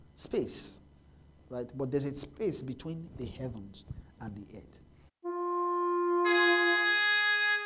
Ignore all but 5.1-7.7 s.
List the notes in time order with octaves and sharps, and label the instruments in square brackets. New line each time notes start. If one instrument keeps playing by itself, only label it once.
[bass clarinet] F4
[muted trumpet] G#4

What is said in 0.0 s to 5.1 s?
space, right? But there's a space between the heavens and the earth.